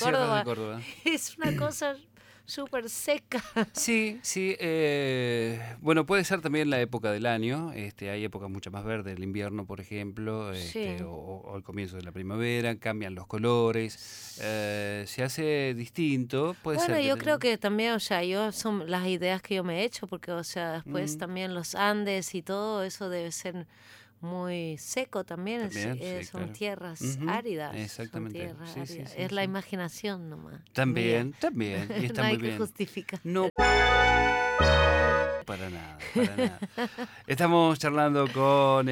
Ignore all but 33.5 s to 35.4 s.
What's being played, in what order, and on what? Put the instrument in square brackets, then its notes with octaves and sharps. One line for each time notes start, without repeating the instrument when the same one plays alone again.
[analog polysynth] A#1 G#4 A6 [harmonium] B4 A5 [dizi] F#5
[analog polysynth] D#2 D#5 [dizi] C#5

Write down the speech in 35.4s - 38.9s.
para nada, para nada. Estamos charlando con